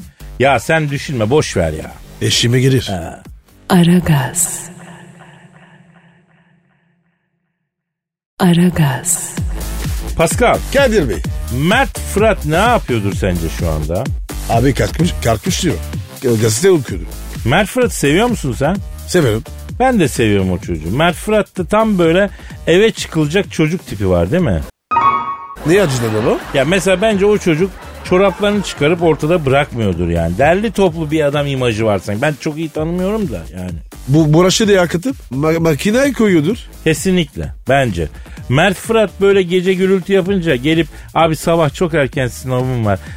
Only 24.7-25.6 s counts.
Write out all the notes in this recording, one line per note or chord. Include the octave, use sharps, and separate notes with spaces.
D#6
A#5
C#6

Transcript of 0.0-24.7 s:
Ya sen düşünme boş ver ya. Eşime girir. Aragaz. Aragaz. Pascal, Kadir Bey. Mert Fırat ne yapıyordur sence şu anda? Abi kalkmış, kalkmış diyor. Gazete okuyordu. Mert Fırat'ı seviyor musun sen? Severim. Ben de seviyorum o çocuğu. Mert Fırat'ta tam böyle eve çıkılacak çocuk tipi var değil mi?